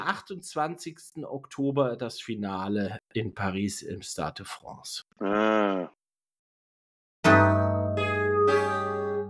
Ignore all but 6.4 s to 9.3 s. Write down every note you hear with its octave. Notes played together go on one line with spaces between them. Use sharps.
G2 A3 D#4 B4
G#4
C#4 G4 G#4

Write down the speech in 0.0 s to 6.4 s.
28. Oktober das Finale in Paris im Stade de France. Ah.